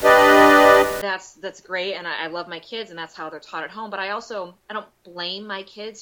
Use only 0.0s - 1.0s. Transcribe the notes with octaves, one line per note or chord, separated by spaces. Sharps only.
D4 G4 B4 D5 D#5